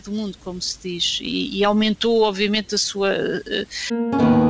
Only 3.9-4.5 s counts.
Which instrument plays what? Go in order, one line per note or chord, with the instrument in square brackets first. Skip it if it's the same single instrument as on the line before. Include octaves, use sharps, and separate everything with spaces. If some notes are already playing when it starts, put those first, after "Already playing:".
Already playing: [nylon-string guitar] A#3
C#4
D#2 D#3 B3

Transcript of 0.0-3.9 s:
do mundo, como se diz, e, e aumentou, obviamente, a sua, uh,